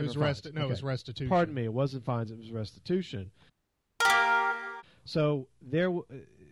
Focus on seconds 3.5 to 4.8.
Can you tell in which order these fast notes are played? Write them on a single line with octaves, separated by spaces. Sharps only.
A#4 G4 A#3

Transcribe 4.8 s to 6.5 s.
So there,